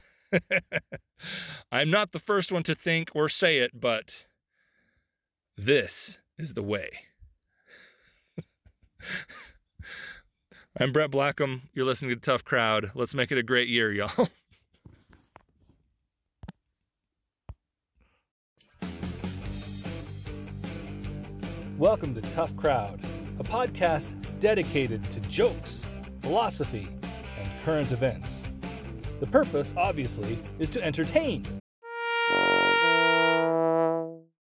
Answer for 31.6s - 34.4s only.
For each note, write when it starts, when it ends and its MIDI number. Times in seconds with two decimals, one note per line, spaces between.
31.85 33.57 70
32.29 32.72 30
32.82 34.26 52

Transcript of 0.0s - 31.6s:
i'm not the first one to think or say it but this is the way. I'm Brett Blackham. You're listening to Tough Crowd. Let's make it a great year, y'all. Welcome to Tough Crowd, a podcast dedicated to jokes, philosophy, and current events. The purpose, obviously, is to entertain,